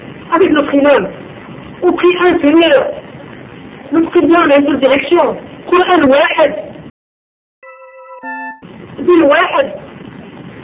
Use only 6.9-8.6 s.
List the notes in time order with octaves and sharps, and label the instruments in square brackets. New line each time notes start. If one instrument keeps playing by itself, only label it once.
[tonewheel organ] C5 B5 E6
[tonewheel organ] C4 F5 [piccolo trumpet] A5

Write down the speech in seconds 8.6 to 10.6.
دين واحد,